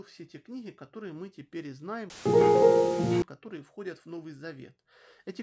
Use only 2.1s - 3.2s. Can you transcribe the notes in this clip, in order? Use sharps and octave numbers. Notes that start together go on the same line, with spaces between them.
A#2 F3 G#4
A#4
G#4
C5
A#4
A#2 F3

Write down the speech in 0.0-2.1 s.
все те книги, которые мы теперь знаем,